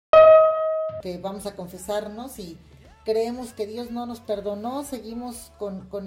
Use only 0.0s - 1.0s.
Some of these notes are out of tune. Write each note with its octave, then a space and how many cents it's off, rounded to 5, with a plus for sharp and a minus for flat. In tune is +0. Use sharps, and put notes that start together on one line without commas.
D#5 +30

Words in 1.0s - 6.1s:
que vamos a confesarnos y creemos que Dios no nos perdonó, seguimos con,